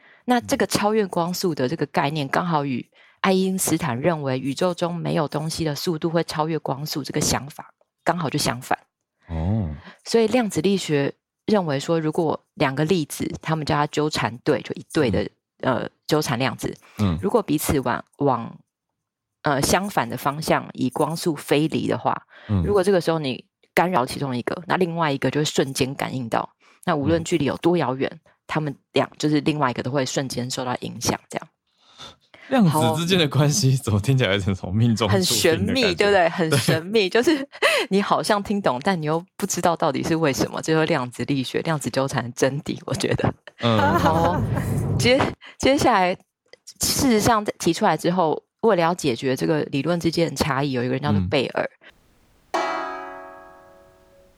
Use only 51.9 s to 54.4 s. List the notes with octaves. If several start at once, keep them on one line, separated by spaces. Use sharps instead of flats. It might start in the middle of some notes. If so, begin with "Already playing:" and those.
F#3 C#4 D#4 E4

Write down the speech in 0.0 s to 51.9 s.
那这个超越光速的这个概念，刚好与爱因斯坦认为宇宙中没有东西的速度会超越光速这个想法，刚好就相反。哦，所以量子力学认为说，如果两个粒子，他们叫它纠缠对，就一对的呃纠缠量子，嗯，如果彼此往往呃相反的方向以光速飞离的话，嗯，如果这个时候你干扰其中一个，那另外一个就会瞬间感应到。那无论距离有多遥远，他们俩就是另外一个都会瞬间受到影响，这样。量子之间的关系怎么听起来有点从命中很玄秘，对不对？很 神秘，就是你好像听懂，但你又不知道到底是为什么。就是量子力学、量子纠缠的真谛，我觉得。嗯， 好。接接下来，事实上提出来之后，为了要解决这个理论之间的差异，有一个人叫做贝尔，